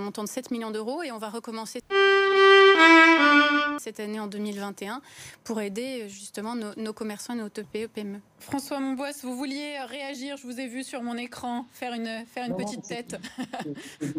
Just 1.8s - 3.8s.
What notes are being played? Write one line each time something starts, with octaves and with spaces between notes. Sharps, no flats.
G4
G4
E4
D4